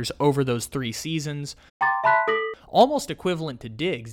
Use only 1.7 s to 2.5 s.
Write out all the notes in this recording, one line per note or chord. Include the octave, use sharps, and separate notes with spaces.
G5 A#5 C6 D6 A6
E5 A5 B5 C6 F#6 B6
A4 D#6 A#6 B6 F#7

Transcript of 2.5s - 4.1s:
almost equivalent to Diggs.